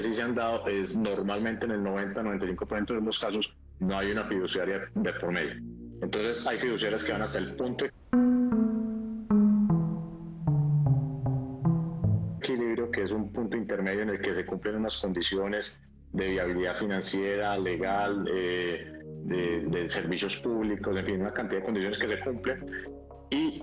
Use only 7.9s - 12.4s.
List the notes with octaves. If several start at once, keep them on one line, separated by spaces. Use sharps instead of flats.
B3
A3
G#3
E3
D3
C3
C3
E3
G#2